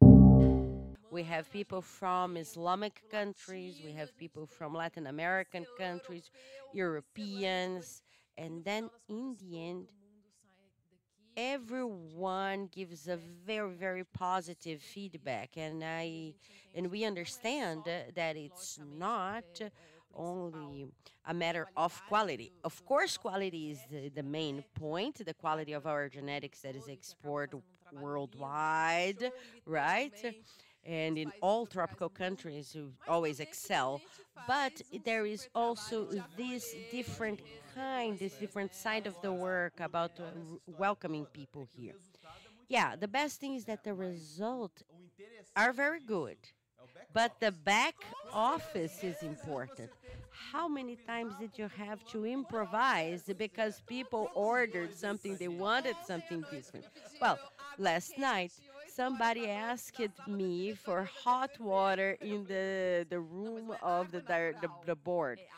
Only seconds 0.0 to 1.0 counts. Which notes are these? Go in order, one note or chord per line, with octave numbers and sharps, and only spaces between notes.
C2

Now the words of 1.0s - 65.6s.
We have people from Islamic countries, we have people from Latin American countries, Europeans, and then in the end, everyone gives a very very positive feedback. And i and we understand that it's not only a matter of quality. Of course quality is the, the main point the quality of our genetics that is exported worldwide right and in all tropical countries who always excel. But there is also this different kind, this different side of the work about uh, welcoming people here. Yeah, the best thing is that the results are very good. But the back office is important. How many times did you have to improvise because people ordered something, they wanted something different? Well, last night, somebody asked me for hot water in the, the room of the, the, the board.